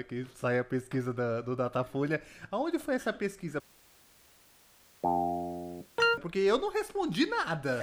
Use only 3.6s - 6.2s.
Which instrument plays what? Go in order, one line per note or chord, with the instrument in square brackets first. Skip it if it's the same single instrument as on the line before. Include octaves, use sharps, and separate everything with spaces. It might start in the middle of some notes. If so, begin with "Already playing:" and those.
[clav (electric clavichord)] F2
[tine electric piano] A#4 A#5 F6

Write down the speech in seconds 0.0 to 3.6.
Que sai a pesquisa da- do Datafolha. Aonde foi essa pesquisa?